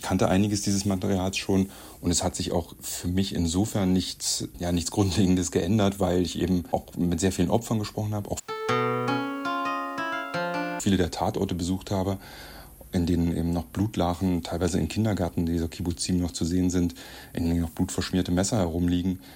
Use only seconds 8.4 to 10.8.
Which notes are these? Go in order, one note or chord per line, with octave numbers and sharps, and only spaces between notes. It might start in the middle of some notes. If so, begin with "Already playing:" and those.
A4
B2
C#4
F4
D#5
E4
F5
F3
D4